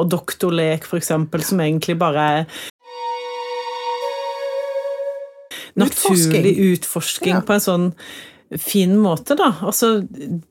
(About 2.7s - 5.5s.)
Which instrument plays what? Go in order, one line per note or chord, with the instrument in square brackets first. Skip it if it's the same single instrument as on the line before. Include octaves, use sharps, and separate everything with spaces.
[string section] B4 A#5 C#6
[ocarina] C#5